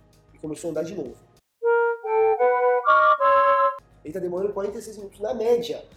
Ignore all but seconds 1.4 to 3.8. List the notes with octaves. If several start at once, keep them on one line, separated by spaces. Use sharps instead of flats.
A#4
A4 G5
B4 F#5
D#5 C#6 D6 F6
C#5 C6 E6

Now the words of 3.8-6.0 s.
Ele está demorando 46 minutos na média.